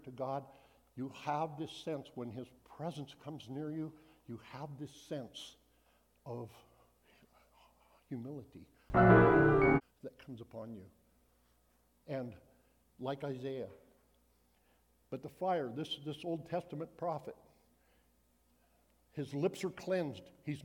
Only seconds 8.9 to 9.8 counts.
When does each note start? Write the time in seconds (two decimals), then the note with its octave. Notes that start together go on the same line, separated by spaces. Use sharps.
8.94 A#1 F#3 F5 E6 F#6
9.10 E4 G4 G#4 A#4
9.35 D3
9.49 G4
9.62 D#2 C#3 C#7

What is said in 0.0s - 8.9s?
to God, you have this sense when His presence comes near you, you have this sense of humility,